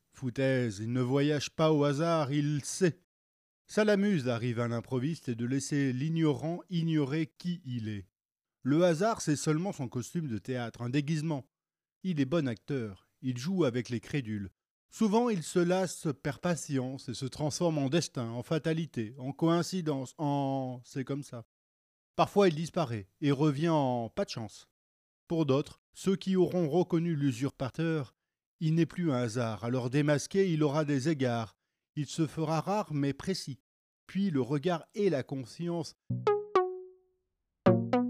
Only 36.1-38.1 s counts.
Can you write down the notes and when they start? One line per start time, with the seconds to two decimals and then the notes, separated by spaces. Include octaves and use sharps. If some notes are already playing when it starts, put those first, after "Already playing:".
Already playing: B2 F#3
36.27 G#4
36.55 F#4
37.66 A#2 F#3 A#3
37.93 B3